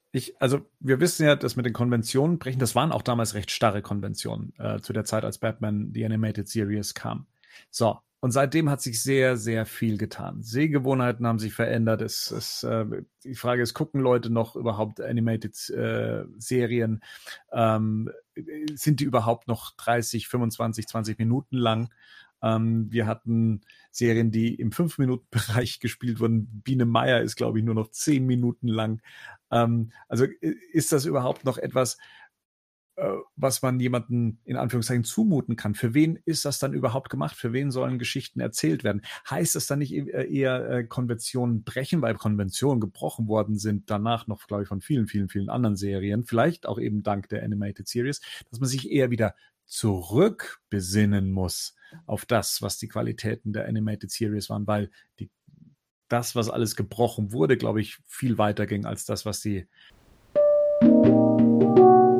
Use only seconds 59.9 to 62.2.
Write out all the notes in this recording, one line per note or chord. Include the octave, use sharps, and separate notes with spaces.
D5
A#3 C4 D#4
A#2 A#3 D#4 G4
A#3
C3 G4
F#4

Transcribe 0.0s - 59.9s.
Ich, also wir wissen ja, dass mit den Konventionen brechen, das waren auch damals recht starre Konventionen äh, zu der Zeit, als Batman die Animated Series kam. So, und seitdem hat sich sehr, sehr viel getan. Sehgewohnheiten haben sich verändert. Es, es, äh, die Frage ist, gucken Leute noch überhaupt Animated äh, Serien? Ähm, sind die überhaupt noch 30, 25, 20 Minuten lang? Ähm, wir hatten Serien, die im 5-Minuten-Bereich gespielt wurden. Biene Meier ist, glaube ich, nur noch 10 Minuten lang. Ähm, also ist das überhaupt noch etwas, was man jemanden in Anführungszeichen zumuten kann. Für wen ist das dann überhaupt gemacht? Für wen sollen Geschichten erzählt werden? Heißt das dann nicht e-, äh, eher äh, Konventionen brechen, weil Konventionen gebrochen worden sind, danach noch, glaube ich, von vielen, vielen, vielen anderen Serien, vielleicht auch eben dank der Animated Series, dass man sich eher wieder zurückbesinnen muss auf das, was die Qualitäten der Animated Series waren, weil die das, was alles gebrochen wurde, glaube ich, viel weiter ging als das, was die